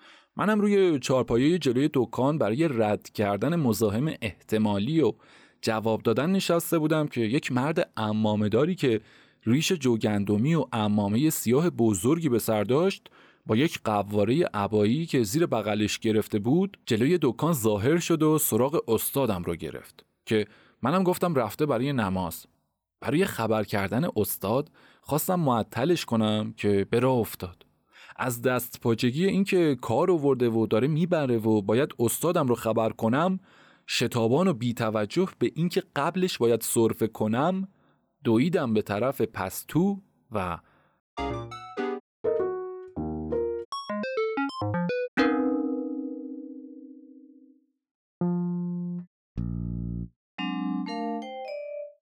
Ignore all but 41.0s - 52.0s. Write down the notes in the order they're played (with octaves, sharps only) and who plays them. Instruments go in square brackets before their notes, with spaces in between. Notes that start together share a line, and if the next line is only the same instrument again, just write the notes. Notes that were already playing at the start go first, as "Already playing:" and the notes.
[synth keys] C2 C#4 G#4 F5 A#5 D6
A#2 D6
F#5 E6
B3 D4 G4 G#4 B4
[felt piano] A4 A#4 D#5
F#4
D#2
F4 A#4
[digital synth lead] C#6
G#3
C5
A4
C#4
C6
G#2
F3
B4
[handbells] C4 C#4 D#4 A#4 B4
[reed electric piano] F3
[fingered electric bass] A#1
[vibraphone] F#3 G#3 C4 D4
A3 D4 A#4 F5
C5 G5
D5 D#5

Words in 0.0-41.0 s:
منم روی چارپایه جلوی دکان برای رد کردن مزاحم احتمالی و جواب دادن نشسته بودم که یک مرد امامداری که ریش جوگندمی و امامه سیاه بزرگی به سر داشت با یک قواره عبایی که زیر بغلش گرفته بود جلوی دکان ظاهر شد و سراغ استادم رو گرفت که منم گفتم رفته برای نماز. برای خبر کردن استاد خواستم معطلش کنم که به راه افتاد. از دست پاچگی اینکه کار آورده و داره می‌بره و باید استادم رو خبر کنم شتابان و بیتوجه به اینکه قبلش باید صرفه کنم دویدم به طرف پستو و